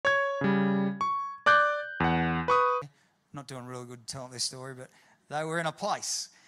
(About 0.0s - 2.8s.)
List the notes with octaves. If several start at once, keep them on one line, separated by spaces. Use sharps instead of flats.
C#5 G#6
C#3 G3
C#6
D5 D6 F#6 G6
E2 F#5
B4 C#6 D#6